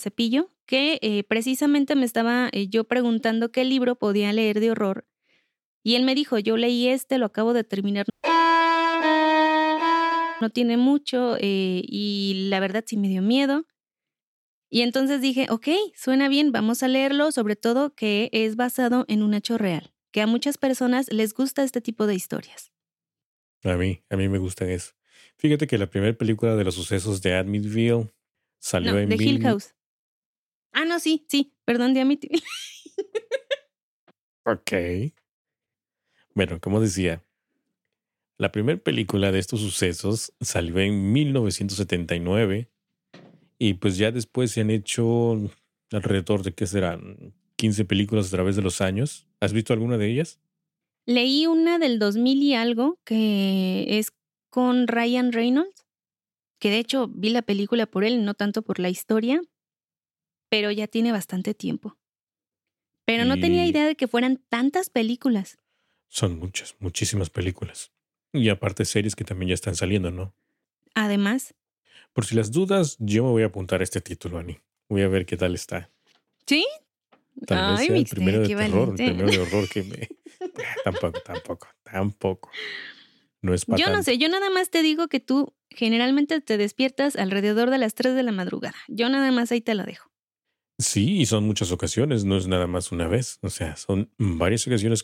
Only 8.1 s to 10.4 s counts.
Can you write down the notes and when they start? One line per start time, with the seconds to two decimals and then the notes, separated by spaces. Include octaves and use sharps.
8.24 E4
9.02 D#4
9.79 E4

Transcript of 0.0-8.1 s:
Cepillo, que eh, precisamente me estaba eh, yo preguntando qué libro podía leer de horror y él me dijo, yo leí este, lo acabo de terminar,